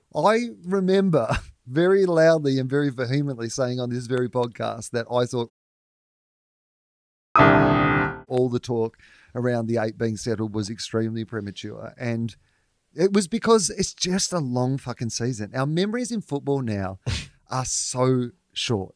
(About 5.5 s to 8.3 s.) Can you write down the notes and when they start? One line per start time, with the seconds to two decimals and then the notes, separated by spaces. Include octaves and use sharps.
7.36 D#1 C2 D3 E5 D6 D#6